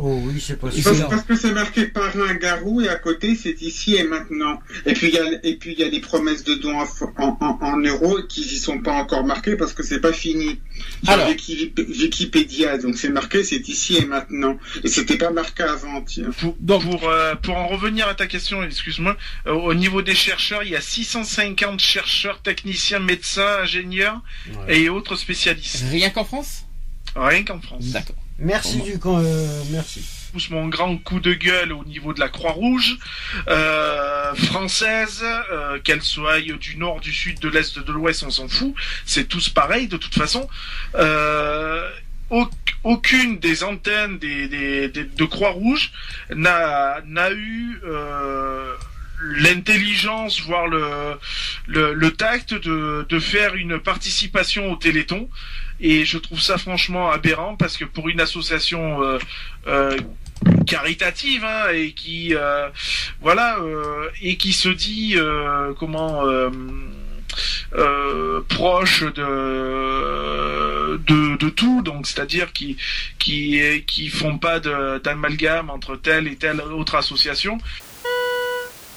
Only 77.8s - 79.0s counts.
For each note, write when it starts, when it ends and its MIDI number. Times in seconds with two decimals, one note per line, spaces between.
78.05 78.64 71